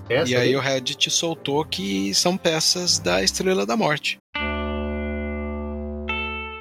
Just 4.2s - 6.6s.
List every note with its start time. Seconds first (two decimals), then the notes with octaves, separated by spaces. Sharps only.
4.35 D2 D4
6.09 A4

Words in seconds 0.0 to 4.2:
peças. E aí ali. o Reddit soltou que são peças da Estrela da Morte.